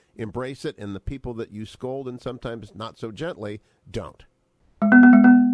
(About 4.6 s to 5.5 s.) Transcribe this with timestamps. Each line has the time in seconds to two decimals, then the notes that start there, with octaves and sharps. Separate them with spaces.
4.82 G#3
4.92 B3
5.03 B3
5.13 G#3
5.24 B3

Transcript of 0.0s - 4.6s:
embrace it, and the people that you scold and sometimes not so gently don't.